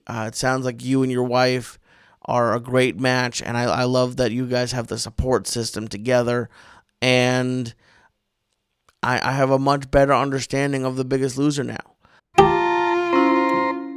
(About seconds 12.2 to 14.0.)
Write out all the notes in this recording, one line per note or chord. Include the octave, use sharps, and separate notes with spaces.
F4 G4 A5 A#5
C#4 E4 C5 A#5 C6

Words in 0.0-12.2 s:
Uh, it sounds like you and your wife are a great match, and I, I love that you guys have the support system together, and I, I have a much better understanding of the Biggest Loser now.